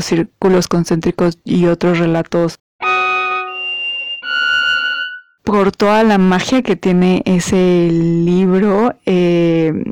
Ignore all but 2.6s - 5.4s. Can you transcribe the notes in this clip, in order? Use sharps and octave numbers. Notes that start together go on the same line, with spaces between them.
F#4 D#6
F7
F6 F#6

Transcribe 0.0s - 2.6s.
círculos concéntricos y otros relatos.